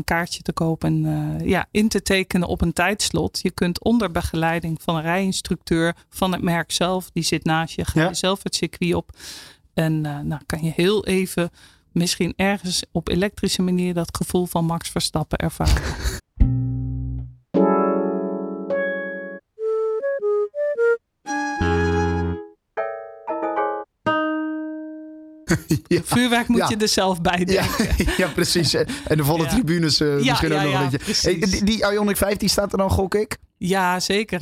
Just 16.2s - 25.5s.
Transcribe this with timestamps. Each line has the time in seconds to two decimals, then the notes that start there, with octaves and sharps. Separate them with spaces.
16.40 B1 C4
17.54 F#3 G3 C#4 E4 G#4 A4
18.70 C#5
19.59 A4
20.02 C#5
20.21 G#4
20.55 D5
20.77 A#4
21.27 D4 G#5
21.61 F2 E4 G#4
22.77 A4 A#4 C#5 D5 E5 G5
23.27 E4 A#4 D#5 A5 A#5
23.42 E4 A4 C5 D#5 G#5 D#6
23.56 G#4 C5 C#5 F5 G#5 C6
24.06 D#4